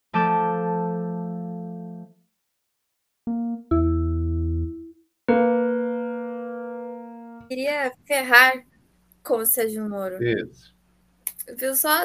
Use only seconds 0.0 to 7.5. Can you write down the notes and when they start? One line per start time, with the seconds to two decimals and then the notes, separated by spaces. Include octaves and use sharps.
0.13 F3 A3 A5 D6 G6 E7
3.27 A#3
3.71 E2 E4
5.28 A#3 B4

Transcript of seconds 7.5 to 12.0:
iria ferrar com o Sérgio Moro. Isso. Viu só,